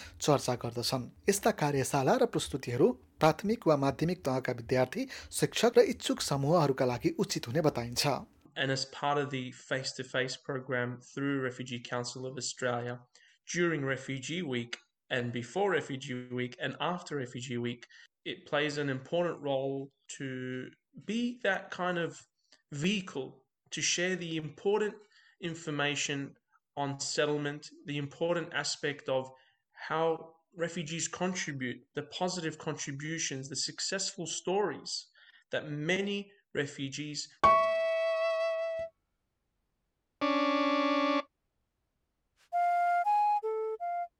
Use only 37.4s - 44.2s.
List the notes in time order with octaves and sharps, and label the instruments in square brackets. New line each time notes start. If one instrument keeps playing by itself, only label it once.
[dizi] E5 [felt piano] C#6
[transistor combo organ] C#4 D4
[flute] F5
G#5
A4
F5